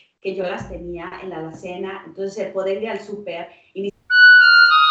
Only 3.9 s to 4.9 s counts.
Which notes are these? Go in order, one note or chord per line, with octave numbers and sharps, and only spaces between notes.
F#6
F6
D#6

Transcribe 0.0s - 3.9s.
que yo las tenía en la alacena, entonces el poder ir al súper y ni